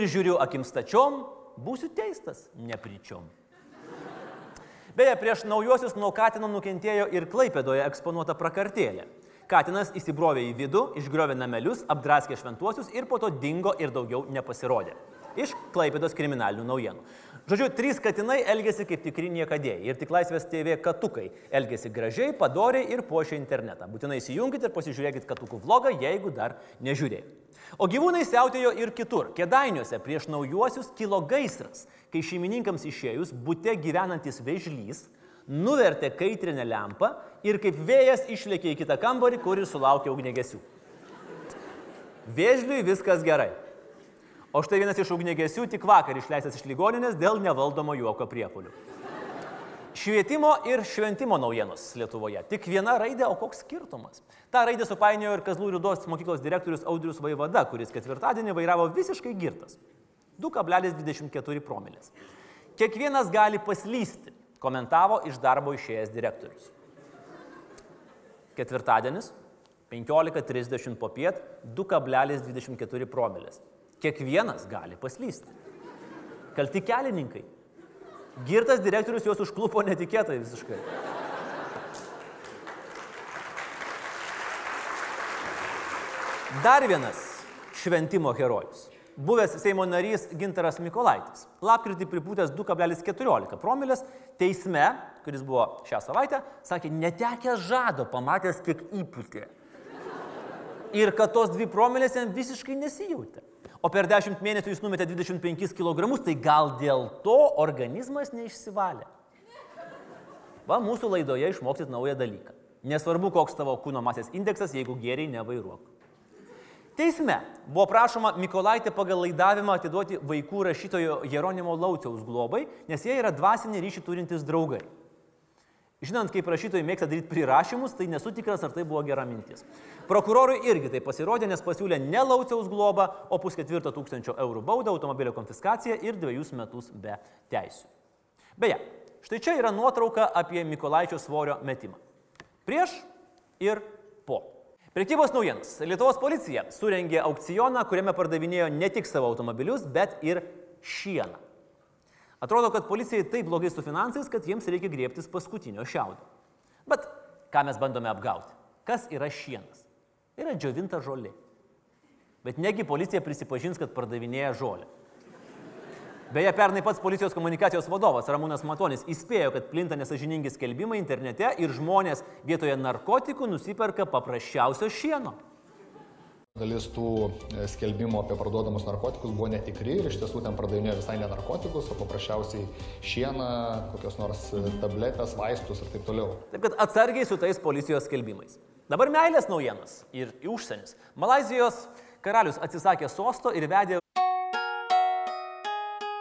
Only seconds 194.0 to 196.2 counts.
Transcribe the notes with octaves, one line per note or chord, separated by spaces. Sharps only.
F#4 C#6
A#4 G#5
F#4 E5
D#5
G#4
G#4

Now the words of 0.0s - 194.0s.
žiūriu akim stačiom, būsiu teistas nepričiom. Beje, prieš naujuosius nuo Katino nukentėjo ir Klaipėdoje eksponuota prakartėlė. Katinas įsibrovė į vidų, išgriovė namelius, apdraskė šventuosius ir po to dingo ir daugiau nepasirodė. Iš Klaipėdos kriminalinių naujienų. Žodžiu, trys katinai elgėsi kaip tikri niekadėjai ir tik Laisvės TV katukai elgėsi gražiai, padoriai ir puošia internetą. Būtinai įsijunkite ir pasižiūrėkite katukų vlogą, jeigu dar nežiūrėjote. O gyvūnai siautėjo ir kitur. Kedainiuose prieš naujuosius kilo gaisras, kai šeimininkams išėjus būte gyvenantis vežlys nuvertė kaitrinę lempą ir kaip vėjas išlėkė į kitą kambarį, kur ir sulaukė ugnegesių. Vėžliui viskas gerai. O štai vienas iš ugnegesių tik vakar išleistas iš ligoninės dėl nevaldomo juoko priepolių. Švietimo ir šventimo naujienos Lietuvoje. Tik viena raidė, o koks skirtumas? Ta raidė supainiojo ir Kazlų Rūdos mokyklos direktorius Audrius Vaivada, kuris ketvirtadienį vairavo visiškai girtas. 2,24 promilės. Kiekvienas gali paslysti, komentavo iš darbo išėjęs direktorius. Ketvirtadienis, 15.30 po piet, 2,24 promilės. Kiekvienas gali paslysti. Kalti kelininkai. Girtas direktorius juos užklupo netikėtai visiškai. Dar vienas šventimo herojus. Buvęs Seimo narys Gintaras Mikolaitis. Lapkritį pripūtęs 2,14 promilės teisme, kuris buvo šią savaitę, sakė, netekęs žado, pamatęs, kiek įpūtė. Ir kad tos dvi promilės jam visiškai nesijautė o per 10 mėnesių jis numetė 25 kg, tai gal dėl to organizmas neišsivalė. Va, mūsų laidoje išmoksit naują dalyką. Nesvarbu, koks tavo kūno masės indeksas, jeigu geriai nevairuok. Teisme buvo prašoma Mikolaitė pagal laidavimą atiduoti vaikų rašytojo Jeronimo Lauciaus globai, nes jie yra dvasinį ryšį turintys draugai. Žinant, kaip rašytojai mėgsta daryti prirašymus, tai nesu tikras, ar tai buvo gera mintis. Prokurorui irgi tai pasirodė, nes pasiūlė ne lauciaus globą, o pusketvirto tūkstančio eurų baudą, automobilio konfiskaciją ir dviejus metus be teisų. Beje, štai čia yra nuotrauka apie Mikolaičio svorio metimą. Prieš ir po. Prekybos naujienos. Lietuvos policija surengė aukcioną, kuriame pardavinėjo ne tik savo automobilius, bet ir šieną. Atrodo, kad policijai taip blogai su finansais, kad jiems reikia griebtis paskutinio šiaudo. Bet ką mes bandome apgauti? Kas yra šienas? Yra džiovinta žolė. Bet negi policija prisipažins, kad pardavinėja žolę. Beje, pernai pats policijos komunikacijos vadovas Ramūnas Matonis įspėjo, kad plinta nesažiningi skelbimai internete ir žmonės vietoje narkotikų nusiperka paprasčiausio šieno. Dalis tų e, skelbimų apie parduodamus narkotikus buvo netikri ir iš tiesų ten pardavinėjo visai ne narkotikus, o paprasčiausiai šieną, kokios nors e, tabletės, vaistus ir taip toliau. Taip kad atsargiai su tais policijos skelbimais. Dabar meilės naujienos ir užsienis. Malazijos karalius atsisakė sosto ir vedė